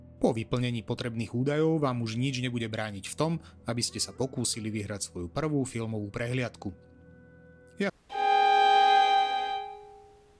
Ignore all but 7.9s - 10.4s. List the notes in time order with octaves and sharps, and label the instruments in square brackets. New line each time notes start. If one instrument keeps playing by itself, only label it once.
[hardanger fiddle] G#4 G5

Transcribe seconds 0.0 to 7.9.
Po vyplnení potrebných údajov vám už nič nebude brániť v tom, aby ste sa pokúsili vyhrať svoju prvú filmovú prehliadku. Ja